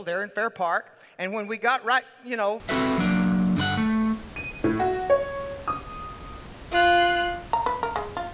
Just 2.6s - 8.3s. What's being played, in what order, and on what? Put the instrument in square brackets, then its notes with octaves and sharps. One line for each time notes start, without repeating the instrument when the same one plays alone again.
[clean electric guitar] C4 E4 F#4 A4 B4 E5
F#3 A#3 D4
G2 D3 B4 F#5
A3
[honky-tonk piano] D#7
A2
F#4
C#5
D#6
[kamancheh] F4 F#6
[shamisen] A#5
B4
A#4
G#3
F4